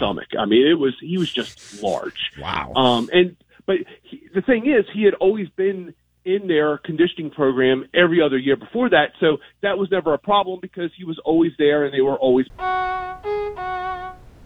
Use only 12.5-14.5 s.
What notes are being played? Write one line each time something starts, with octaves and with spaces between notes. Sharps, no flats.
F#4
G#4
F#4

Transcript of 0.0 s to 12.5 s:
stomach. I mean, it was he was just large. Wow. Um, and but he, the thing is, he had always been in their conditioning program every other year before that. So that was never a problem because he was always there and they were always